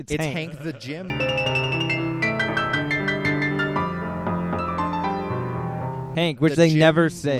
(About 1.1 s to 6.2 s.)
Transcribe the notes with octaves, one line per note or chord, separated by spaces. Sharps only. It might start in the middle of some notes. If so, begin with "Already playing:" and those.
Already playing: D2 C3 A6 D7 F7
C4 E7
F7
E7
C3 F7
E7
F7
E3 E7
F7
C7 E7
E3
A3 B6 D7
G6 B6
A1
E6 G6
D3 G6 B6
A6 C7
G3
G6 B6
D3 A6 C7
A6 C7
G3
F6 A6
F2 B5 D6
F1
F2
F2
E6
D6
D4 A5 C6
A5
G3 G5 B5
B2
E2
C3